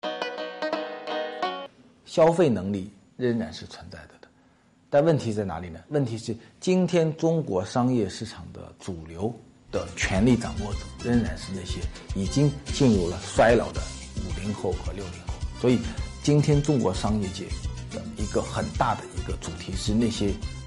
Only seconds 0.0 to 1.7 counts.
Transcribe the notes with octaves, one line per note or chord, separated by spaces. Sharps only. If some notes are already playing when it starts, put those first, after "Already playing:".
F#3 B3 D#4
B4
F#3 B3 D#4
D#4
D#3 G#3 B3 D#4 E4
D#3 G#3 B3 D#4
F#3 C#4 F#4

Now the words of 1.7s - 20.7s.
消费能力仍然是存在的的。但问题在哪里呢？问题是今天中国商业市场的主流。的权力掌握者仍然是那些已经进入了衰老的五零后和六零后，所以今天中国商业界的一个很大的一个主题是那些